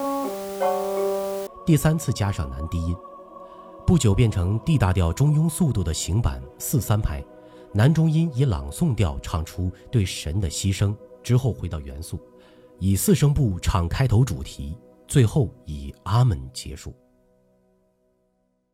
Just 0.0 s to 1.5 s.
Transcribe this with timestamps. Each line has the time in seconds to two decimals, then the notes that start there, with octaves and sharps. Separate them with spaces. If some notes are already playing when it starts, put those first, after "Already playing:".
Already playing: C#4
0.24 G3 G4
0.61 C#5 F#5 A5 C#6
0.97 G4